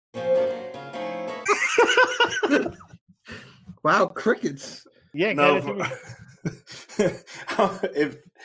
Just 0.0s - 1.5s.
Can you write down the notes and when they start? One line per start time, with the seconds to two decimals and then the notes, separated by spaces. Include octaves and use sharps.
0.14 C3 F3 G3 C4 C#4 C5
0.34 F#2 A2 C3 A#3 D4 A4
0.47 F#3 C5
0.74 C#3 F4
0.93 F3 A3 C4 C#4 D#4 E4
1.27 A4 B4 C#5 D#5 E5